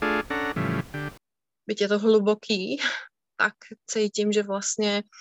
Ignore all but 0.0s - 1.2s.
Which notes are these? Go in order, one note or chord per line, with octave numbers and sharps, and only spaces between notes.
A3 D4 F4 G#4
C#4 D4 A4 F#5 A#5
A2 C#3 E3 F3 G3
D3 G4